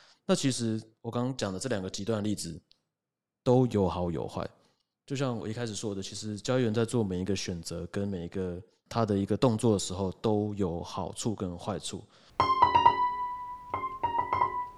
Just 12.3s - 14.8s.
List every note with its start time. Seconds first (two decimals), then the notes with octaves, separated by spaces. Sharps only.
12.40 C6
12.62 B5
12.75 A#5
12.86 B5
13.74 C6
14.03 A#5
14.18 B5
14.33 C6
14.41 B5